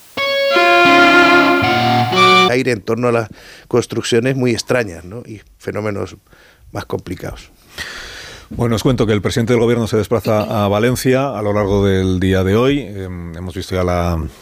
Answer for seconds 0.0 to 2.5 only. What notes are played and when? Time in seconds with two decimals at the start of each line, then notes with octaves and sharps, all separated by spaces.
0.18 C#5
0.52 F4
0.86 C#4 D#4
1.63 A#2 F#5
2.12 F#3 F#4 D6